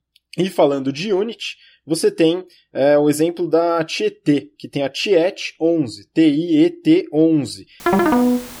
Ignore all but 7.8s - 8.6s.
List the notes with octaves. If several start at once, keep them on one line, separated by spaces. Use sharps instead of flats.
F4
G3
F4
D#4
B3